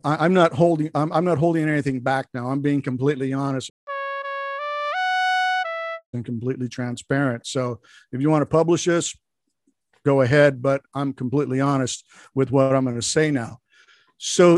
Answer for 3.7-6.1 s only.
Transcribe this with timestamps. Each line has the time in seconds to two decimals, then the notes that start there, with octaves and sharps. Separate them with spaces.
3.88 C#5
4.23 C#5
4.59 D5
4.93 F#5
5.64 E5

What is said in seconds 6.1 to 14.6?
and completely transparent. So if you want to publish this, go ahead, but I'm completely honest with what I'm going to say now. So